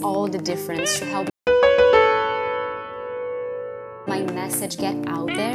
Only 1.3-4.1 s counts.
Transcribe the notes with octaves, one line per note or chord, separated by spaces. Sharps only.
B4
C#5
B4
A4